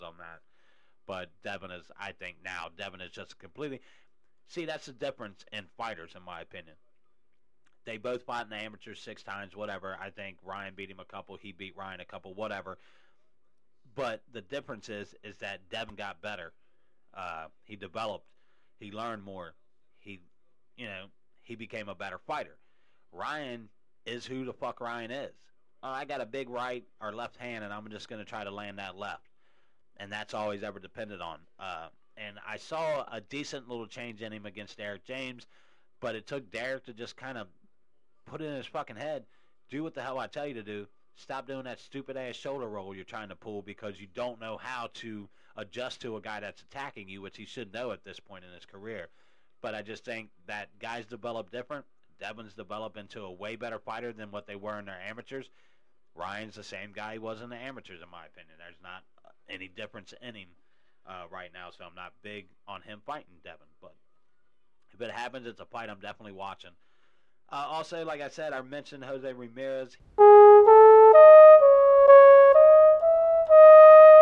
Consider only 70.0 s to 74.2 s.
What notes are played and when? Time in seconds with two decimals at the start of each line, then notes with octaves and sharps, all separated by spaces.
70.20 G#4
70.67 A4
71.14 D#5
71.62 C#5
72.08 C#5
72.55 D#5
73.02 E5
73.50 D#5